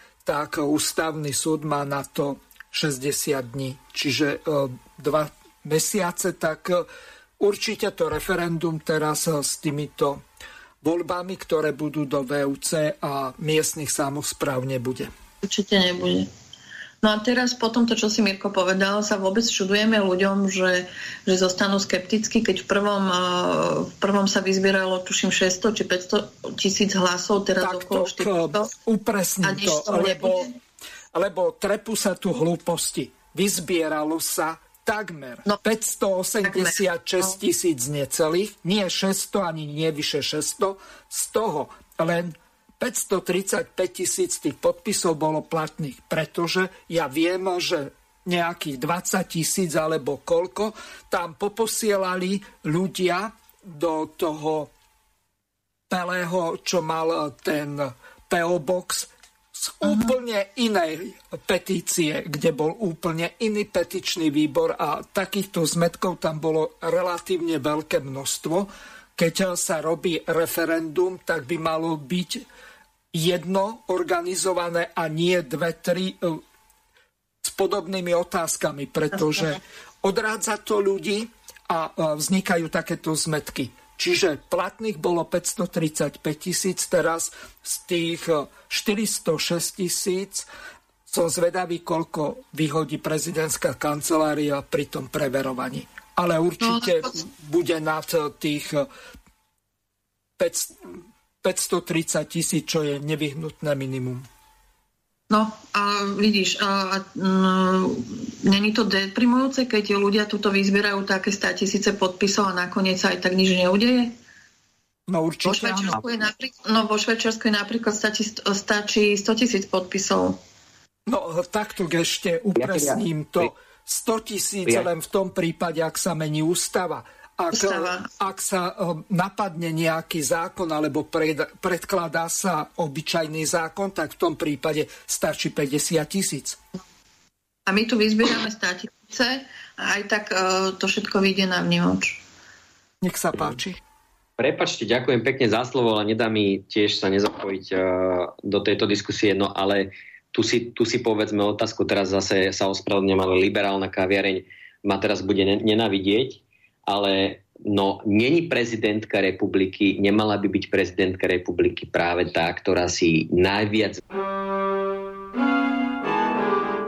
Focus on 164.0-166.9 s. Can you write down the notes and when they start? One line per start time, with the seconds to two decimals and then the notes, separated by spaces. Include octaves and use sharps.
164.11 G3
165.35 B3 C#4 F5
166.01 D#3 E3 G#3 B3 F#4 A5
166.32 D3 G3 G#3 E4 G4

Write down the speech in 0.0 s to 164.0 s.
tak ústavný súd má na to 60 dní, čiže e, dva mesiace, tak e, určite to referendum teraz e, s týmito voľbami, ktoré budú do VUC a miestnych samozpráv nebude. Určite nebude. No a teraz po tomto, čo si Mirko povedal, sa vôbec čudujeme ľuďom, že, že zostanú skeptickí, keď v prvom, v prvom sa vyzbieralo, tuším, 600 či 500 tisíc hlasov, teraz tak okolo 400. Upresním to, lebo, lebo trepu sa tu hlúposti. Vyzbieralo sa takmer no, 586 tisíc necelých, nie 600 ani nie vyše 600, z toho len 535 tisíc tých podpisov bolo platných, pretože ja viem, že nejakých 20 tisíc alebo koľko, tam poposielali ľudia do toho Pelého, čo mal ten PO Box z úplne inej petície, kde bol úplne iný petičný výbor a takýchto zmetkov tam bolo relatívne veľké množstvo. Keď sa robí referendum, tak by malo byť jedno organizované a nie dve, tri e, s podobnými otázkami, pretože odrádza to ľudí a vznikajú takéto zmetky. Čiže platných bolo 535 tisíc, teraz z tých 406 e, tisíc som zvedavý, koľko vyhodí prezidentská kancelária pri tom preverovaní. Ale určite no, bude nad tých 500, 530 tisíc, čo je nevyhnutné minimum. No a vidíš, a, a, no, není to deprimujúce, keď ľudia tuto vyzbierajú také 100 tisíce podpisov a nakoniec sa aj tak nič neudeje? No určite vo Švajčiarsku, je napríklad, no, vo Švajčiarsku je napríklad stačí, stačí 100 tisíc podpisov. No takto ešte upresním to. 100 tisíc len v tom prípade, ak sa mení ústava ak, ak sa napadne nejaký zákon alebo pred, predkladá sa obyčajný zákon, tak v tom prípade stačí 50 tisíc. A my tu vyzbierame 100 tisíce a aj tak uh, to všetko vyjde na vnímoč. Nech sa páči. Prepačte, ďakujem pekne za slovo, ale nedá mi tiež sa nezapojiť uh, do tejto diskusie, no ale tu si, tu si povedzme otázku, teraz zase sa ospravedlňujem, ale liberálna kaviareň ma teraz bude nenavidieť, ale no není prezidentka republiky, nemala by byť prezidentka republiky práve tá, ktorá si najviac